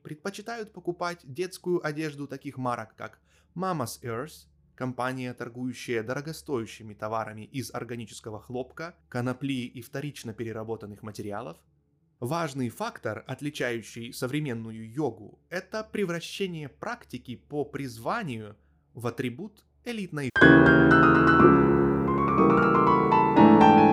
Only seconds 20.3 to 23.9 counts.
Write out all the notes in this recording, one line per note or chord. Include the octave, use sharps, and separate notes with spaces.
G6
D#2 C#3 E3 F#6 G#6
F6 G6
E6 F#6
D#6 F6
E6 F#6
E6 F#6
C#2 C#3 F3 D6 E6
C6
C#6
D6
C#3 E3 G3 A#3 C#6 D#6
D6 E6
F6
D6 E6
C6 D6
B5 C#6
A5 B5
G#2 E3 A3 D4 G#5 A#5
G5 A5
G#5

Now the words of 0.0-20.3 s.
предпочитают покупать детскую одежду таких марок, как Mama's Earth, компания, торгующая дорогостоящими товарами из органического хлопка, конопли и вторично переработанных материалов. Важный фактор, отличающий современную йогу, это превращение практики по призванию в атрибут элитной